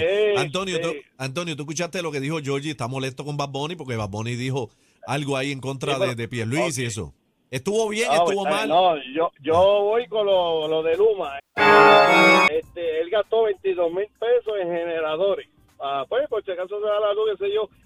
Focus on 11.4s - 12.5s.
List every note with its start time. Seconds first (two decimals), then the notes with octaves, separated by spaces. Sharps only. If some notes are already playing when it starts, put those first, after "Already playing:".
11.58 D3 D#3 G#3 G#4 C#5 D#5 F5 A5
12.07 E3 F#3 G3 C#6 D#6